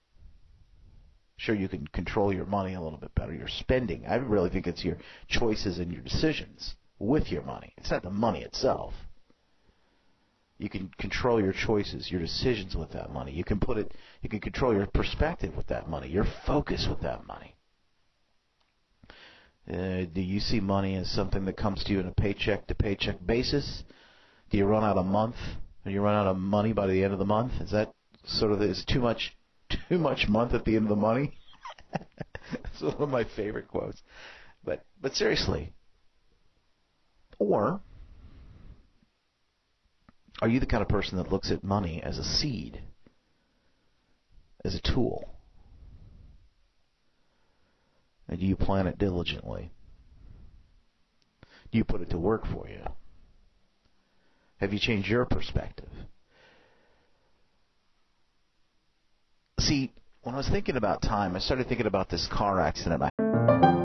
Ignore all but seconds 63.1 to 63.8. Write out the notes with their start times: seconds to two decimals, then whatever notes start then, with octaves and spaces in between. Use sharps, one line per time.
63.19 A3
63.33 A#2
63.48 F2 D5
63.62 F3 G5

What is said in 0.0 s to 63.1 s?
Sure, you can control your money a little bit better, your spending. I really think it's your choices and your decisions with your money. It's not the money itself. You can control your choices, your decisions with that money. You can put it, you can control your perspective with that money, your focus with that money. Uh, do you see money as something that comes to you on a paycheck to paycheck basis? Do you run out a month? Do you run out of money by the end of the month? Is that sort of is too much too much month at the end of the money? That's one of my favorite quotes. But but seriously. Or are you the kind of person that looks at money as a seed? As a tool? And do you plan it diligently? Do you put it to work for you? Have you changed your perspective? See, when I was thinking about time, I started thinking about this car accident I